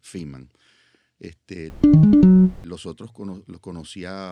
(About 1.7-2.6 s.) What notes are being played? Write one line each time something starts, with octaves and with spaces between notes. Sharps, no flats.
D4
D#3
G#3
D4
F#3